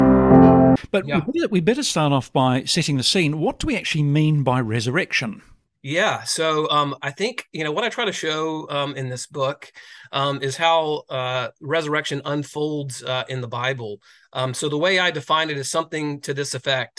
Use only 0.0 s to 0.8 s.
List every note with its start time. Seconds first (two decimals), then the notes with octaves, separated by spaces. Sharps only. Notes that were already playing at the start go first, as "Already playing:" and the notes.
Already playing: C2 C3 G3 C4
0.30 F2 C3 A3 C4